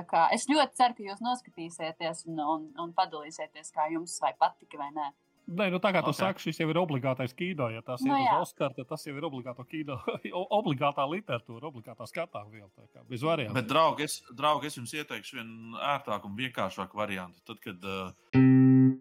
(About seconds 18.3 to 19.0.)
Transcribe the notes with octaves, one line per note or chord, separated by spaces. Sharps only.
C3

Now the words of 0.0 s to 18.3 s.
Kā Es ļoti ceru, ka jūs noskatīsieties un, un, un padalīsieties, kā jums vai patika vai nē. Nē, nu, tā kā tu Ok. okay. saki, šis jau ir obligātais kino. Ja tas Nu ir jā. uz Oskara, tad tas jau ir obligāto kino, obligātā literatūra, obligātā skatām viela. kā Bez variantiem. Bet, draugi, es, draugi, es jums ieteikšu vienu ērtāku un vienkāršāku variantu. Tad, kad, uh,